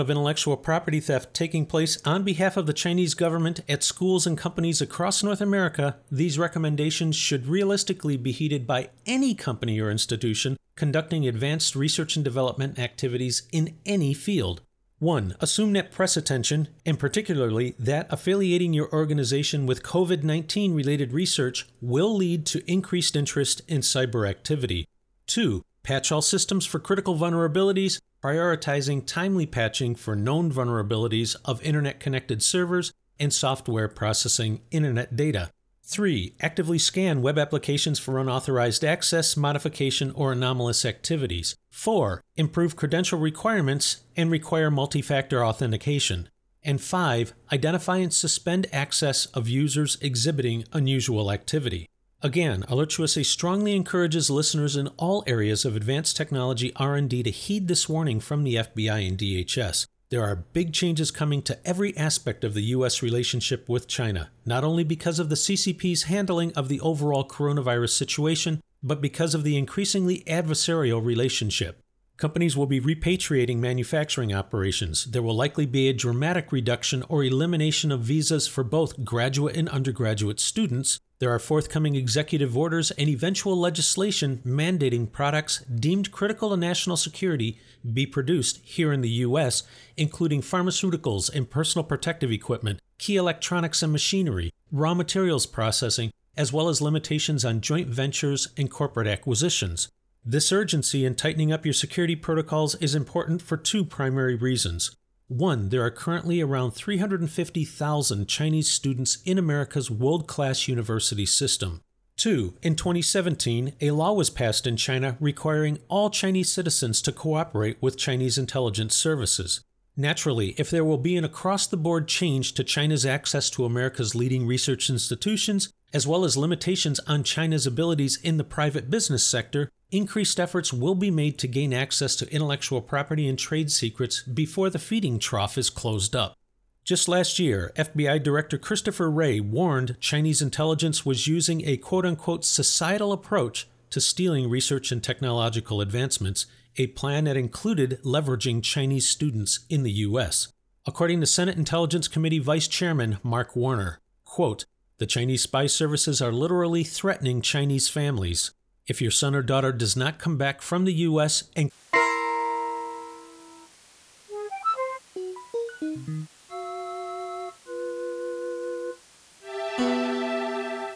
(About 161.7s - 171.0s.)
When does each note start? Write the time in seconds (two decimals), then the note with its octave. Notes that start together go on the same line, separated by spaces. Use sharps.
161.93 E4 A#4 C6 A#6 C7
164.30 G#4
164.50 G5
164.63 E6
164.76 C5
165.16 F#4
165.36 B5
165.54 A#4
165.69 F#6
165.82 D#4
165.96 C3
166.08 D#3
166.50 F#4 F5 E6
167.68 F4 B4
169.39 G4 E5 A5
169.78 B3 F#4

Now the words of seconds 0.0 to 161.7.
of intellectual property theft taking place on behalf of the Chinese government at schools and companies across North America, these recommendations should realistically be heeded by any company or institution conducting advanced research and development activities in any field. 1. Assume that press attention, and particularly that affiliating your organization with COVID 19 related research, will lead to increased interest in cyber activity. 2. Patch all systems for critical vulnerabilities prioritizing timely patching for known vulnerabilities of internet connected servers and software processing internet data. 3. Actively scan web applications for unauthorized access, modification, or anomalous activities. 4. Improve credential requirements and require multi factor authentication. And 5. Identify and suspend access of users exhibiting unusual activity. Again, AlertsUSA strongly encourages listeners in all areas of advanced technology R&D to heed this warning from the FBI and DHS. There are big changes coming to every aspect of the U.S. relationship with China, not only because of the CCP's handling of the overall coronavirus situation, but because of the increasingly adversarial relationship. Companies will be repatriating manufacturing operations. There will likely be a dramatic reduction or elimination of visas for both graduate and undergraduate students, there are forthcoming executive orders and eventual legislation mandating products deemed critical to national security be produced here in the U.S., including pharmaceuticals and personal protective equipment, key electronics and machinery, raw materials processing, as well as limitations on joint ventures and corporate acquisitions. This urgency in tightening up your security protocols is important for two primary reasons. One, there are currently around 350,000 Chinese students in America's world class university system. Two, in 2017, a law was passed in China requiring all Chinese citizens to cooperate with Chinese intelligence services. Naturally, if there will be an across the board change to China's access to America's leading research institutions, as well as limitations on China's abilities in the private business sector, increased efforts will be made to gain access to intellectual property and trade secrets before the feeding trough is closed up. Just last year, FBI Director Christopher Wray warned Chinese intelligence was using a quote unquote societal approach to stealing research and technological advancements, a plan that included leveraging Chinese students in the U.S. According to Senate Intelligence Committee Vice Chairman Mark Warner, quote, the Chinese spy services are literally threatening Chinese families. If your son or daughter does not come back from the US and